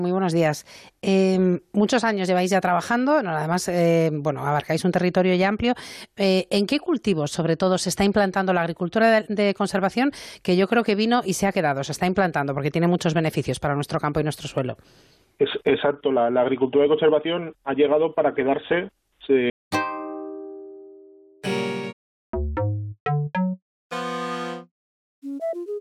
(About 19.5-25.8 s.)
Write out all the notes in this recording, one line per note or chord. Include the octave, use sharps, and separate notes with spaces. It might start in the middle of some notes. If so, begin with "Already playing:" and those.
D#4 G4 C5
A#2 C#3 F#3 G3 A#4 C#5
D2
G#2
D3
F#3
F3 B3
C#4
E5
F4
G#4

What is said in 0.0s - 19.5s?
Muy buenos días. Em, muchos años lleváis ya trabajando, además, eh, bueno, abarcáis un territorio ya amplio. Eh, ¿En qué cultivos, sobre todo, se está implantando la agricultura de, conservación? Que yo creo que vino y se ha quedado, se está implantando porque tiene muchos beneficios para nuestro campo y nuestro suelo. Es, exacto, la, agricultura de conservación ha llegado para quedarse